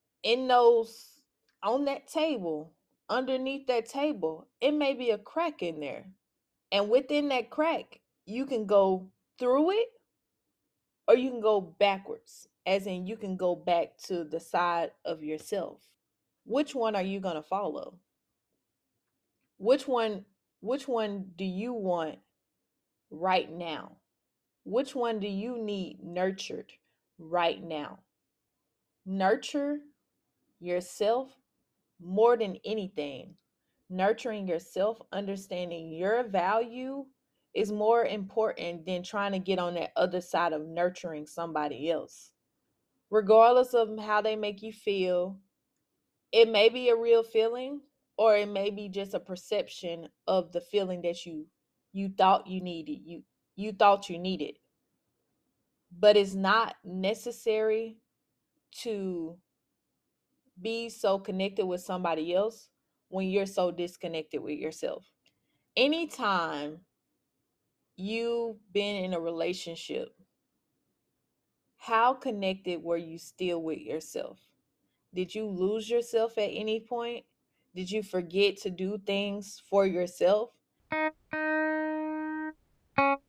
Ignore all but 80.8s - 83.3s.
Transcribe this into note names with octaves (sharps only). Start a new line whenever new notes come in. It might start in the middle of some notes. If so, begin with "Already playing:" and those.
D#4
D#4
C#4